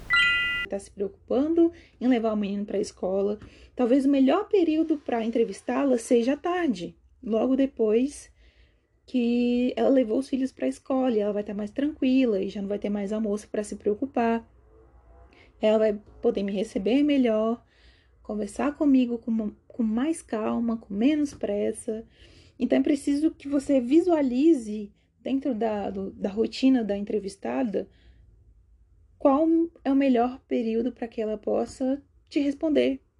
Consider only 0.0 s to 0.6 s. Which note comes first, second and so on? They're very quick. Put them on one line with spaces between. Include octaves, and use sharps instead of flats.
B6 F6 F7 G7 D#7